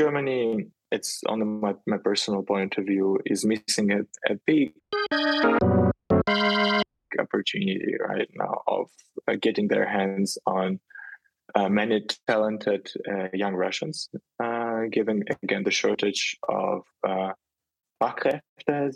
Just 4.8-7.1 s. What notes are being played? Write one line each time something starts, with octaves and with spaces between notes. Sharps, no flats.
G#4 G6
D4 D#5 G6 G#6
A#3 C#4 D#4 G#4 A#4
F#2 A#2 F#3 G3 B3
F#2 D3 F#3 A3 C4
G#3 F5 B5 C6 G6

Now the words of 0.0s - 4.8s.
Germany it's on my, my personal point of view is missing a, a big